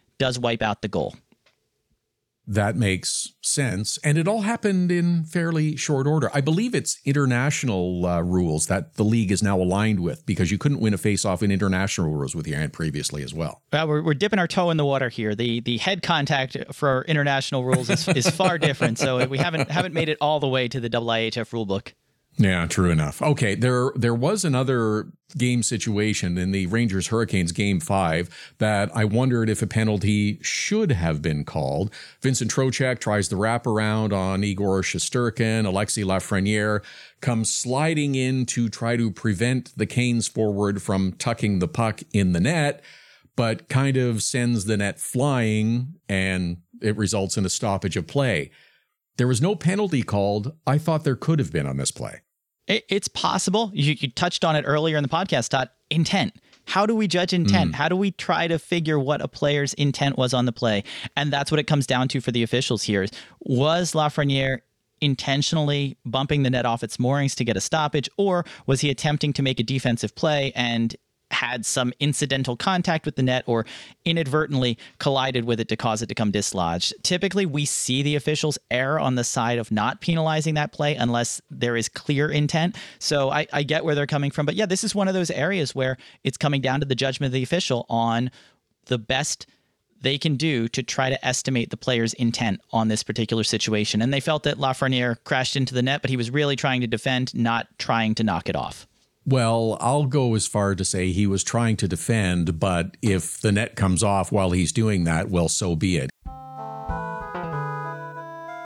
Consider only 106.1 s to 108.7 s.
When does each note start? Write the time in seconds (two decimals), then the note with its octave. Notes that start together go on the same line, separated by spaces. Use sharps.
106.26 D3 C4
106.57 A3
106.89 E3 B4
107.20 E3 G#4
107.34 F3
107.43 E3
107.52 D3 B4
107.84 E4
108.15 E4
108.48 F5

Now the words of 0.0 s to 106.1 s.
does wipe out the goal. That makes sense. And it all happened in fairly short order. I believe it's international uh, rules that the league is now aligned with because you couldn't win a face-off in international rules with your hand previously as well. We're, we're dipping our toe in the water here. The the head contact for international rules is, is far different. So we haven't haven't made it all the way to the IIHF rule book. Yeah, true enough. Okay, there there was another game situation in the Rangers Hurricanes game 5 that I wondered if a penalty should have been called. Vincent Trocheck tries the wraparound on Igor Shesterkin. Alexis Lafreniere comes sliding in to try to prevent the Canes forward from tucking the puck in the net, but kind of sends the net flying and it results in a stoppage of play. There was no penalty called. I thought there could have been on this play. It's possible. You, you touched on it earlier in the podcast, Todd. Intent. How do we judge intent? Mm. How do we try to figure what a player's intent was on the play? And that's what it comes down to for the officials here. Was Lafreniere intentionally bumping the net off its moorings to get a stoppage, or was he attempting to make a defensive play and had some incidental contact with the net or inadvertently collided with it to cause it to come dislodged. Typically, we see the officials err on the side of not penalizing that play unless there is clear intent. So I, I get where they're coming from. But yeah, this is one of those areas where it's coming down to the judgment of the official on the best they can do to try to estimate the player's intent on this particular situation. And they felt that Lafreniere crashed into the net, but he was really trying to defend, not trying to knock it off. Well, I'll go as far to say he was trying to defend, but if the net comes off while he's doing that, well, so be it.